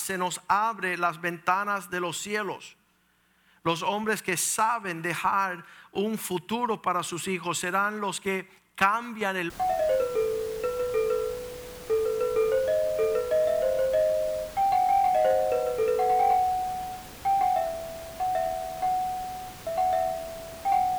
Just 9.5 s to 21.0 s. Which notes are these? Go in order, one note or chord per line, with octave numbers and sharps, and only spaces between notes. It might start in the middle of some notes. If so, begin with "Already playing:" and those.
F#5
E5
D#5
C5
B4
A4
B4
B4
A4
B4
A4
B4
B4
A4
C5
D#5
A4
B4
D#5
E5
C5
C5
D#5
G5
F#5
G5
F#5
D#5
C5
B4
B4
A4
B4
F#5
F#5
G5
F#5
G5
F#5
E5
F#5
E5
F#5
E5
F#5
E5
G5
F#5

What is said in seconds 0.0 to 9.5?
se nos abre las ventanas de los cielos. Los hombres que saben dejar un futuro para sus hijos serán los que cambian el